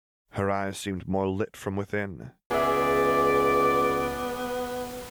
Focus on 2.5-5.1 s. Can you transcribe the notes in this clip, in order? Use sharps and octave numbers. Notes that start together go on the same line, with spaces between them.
C#2 B3 G#4 D5 E5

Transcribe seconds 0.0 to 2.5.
Her eyes seemed more lit from within,